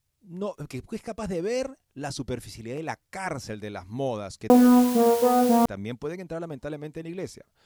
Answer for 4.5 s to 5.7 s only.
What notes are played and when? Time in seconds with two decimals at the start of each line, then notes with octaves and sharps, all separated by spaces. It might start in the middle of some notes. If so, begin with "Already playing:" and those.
Already playing: B3
4.95 A#3
5.22 B3
5.49 A#3